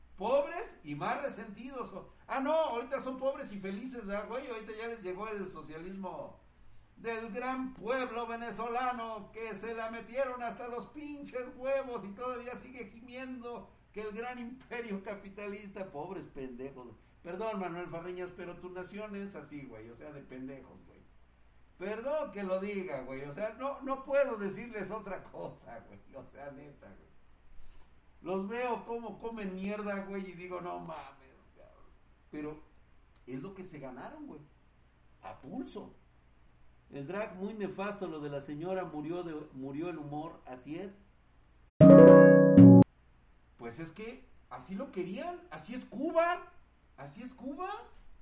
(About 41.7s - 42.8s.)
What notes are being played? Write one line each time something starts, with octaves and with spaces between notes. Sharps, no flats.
D#3 F#3 C#4 D#5
C#5
B4
C#5
A#2 F#3 C#4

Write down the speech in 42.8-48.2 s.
Pues es que así lo querían, así es Cuba, así es Cuba.